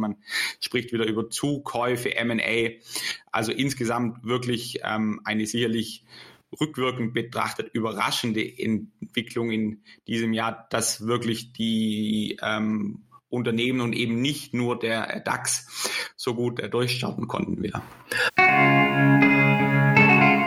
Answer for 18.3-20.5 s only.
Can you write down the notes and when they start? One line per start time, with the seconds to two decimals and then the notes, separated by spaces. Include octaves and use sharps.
18.38 F#4
18.48 C#3 G#3 C#4 F4
18.85 C#3 G#3 C#4
19.22 C#3 G#3 C#4 G#4
19.60 C#3 G#3 C#4
19.96 C#3 G#3 C#4 A4
20.09 F#4
20.21 F4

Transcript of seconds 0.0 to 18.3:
Man spricht wieder über Zukäufe, M&A. Also insgesamt wirklich ähm, eine sicherlich rückwirkend betrachtet überraschende Entwicklung in diesem Jahr, dass wirklich die ähm, Unternehmen und eben nicht nur der DAX so gut äh, durchstarten konnten wieder.